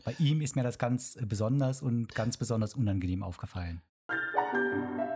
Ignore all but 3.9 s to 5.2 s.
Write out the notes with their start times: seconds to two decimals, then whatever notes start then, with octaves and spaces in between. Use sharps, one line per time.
4.09 F6 G6 A6
4.34 G#4 D5 F#5 A#5
4.52 B3 G4 G6
4.72 G2 B2
4.98 E5 F5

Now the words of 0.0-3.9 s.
Bei ihm ist mir das ganz besonders und ganz besonders unangenehm aufgefallen.